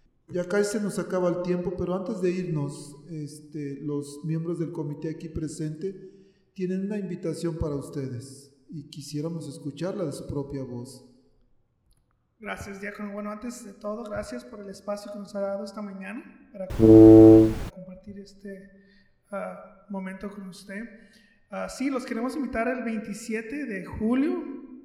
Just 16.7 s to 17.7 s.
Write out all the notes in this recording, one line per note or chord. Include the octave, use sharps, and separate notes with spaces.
A2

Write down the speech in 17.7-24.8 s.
compartir este ah, momento con usted. Uh, sí, los queremos invitar el 27 de julio,